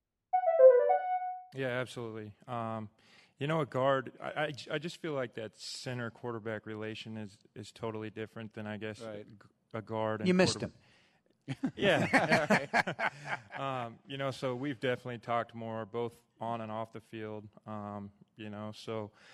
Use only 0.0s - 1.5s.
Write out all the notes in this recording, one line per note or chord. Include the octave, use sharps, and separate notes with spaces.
F#5
E5
C5
B4
D5
F#5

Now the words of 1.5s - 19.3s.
Yeah, absolutely. Um, you know, a guard, I, I, I, just feel like that center quarterback relation is, is totally different than, I guess, right. a guard. you missed him. yeah. um, you know, so we've definitely talked more, both on and off the field. Um, you know, so